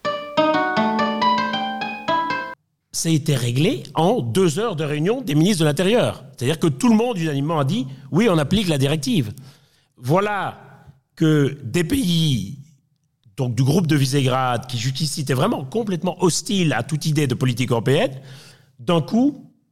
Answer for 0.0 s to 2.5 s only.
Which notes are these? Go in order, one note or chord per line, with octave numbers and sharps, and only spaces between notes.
D5
D#4
F#4
A3
D5
B5
C5
G5
G#5
E4
C5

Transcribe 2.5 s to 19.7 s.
ça a été réglé en deux heures de réunion des ministres de l'Intérieur. C'est-à-dire que tout le monde unanimement a dit oui, on applique la directive. Voilà que des pays, donc du groupe de Visegrad, qui jusqu'ici étaient vraiment complètement hostiles à toute idée de politique européenne, d'un coup